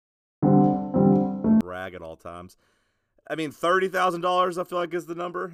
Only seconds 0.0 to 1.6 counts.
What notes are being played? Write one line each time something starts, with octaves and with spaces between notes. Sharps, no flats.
D3 G3 C4
D3 G3 C4
A3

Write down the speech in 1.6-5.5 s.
rag at all times. I mean, thirty thousand dollars. I feel like is the number